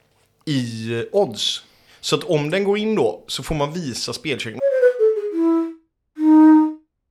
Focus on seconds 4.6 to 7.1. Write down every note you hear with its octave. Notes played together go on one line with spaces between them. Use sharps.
C#5
C5
B4
A4
G#4
E4
D#4